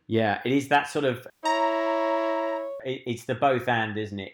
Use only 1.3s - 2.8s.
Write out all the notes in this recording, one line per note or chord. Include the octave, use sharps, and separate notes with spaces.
E4 C#5 A#5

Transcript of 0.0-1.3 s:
Yeah, it is that sort of.